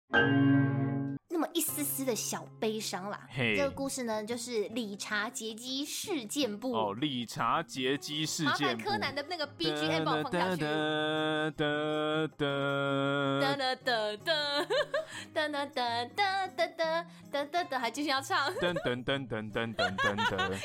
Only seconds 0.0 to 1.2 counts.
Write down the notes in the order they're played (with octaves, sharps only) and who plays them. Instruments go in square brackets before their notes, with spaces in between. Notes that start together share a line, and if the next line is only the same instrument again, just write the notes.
[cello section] A#2 C#3 C#4 [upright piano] G6 G#6 F7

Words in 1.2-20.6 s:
那么一丝丝的小悲伤啦。这个故事呢，就是理查杰基事件簿。哦，理查杰基事件簿。麻烦柯南的那个 BGM 帮我放下去。哒哒哒哒哒哒哒哒哒哒哒哒哒哒哒哒，还继续要唱。噔噔噔噔噔噔噔噔。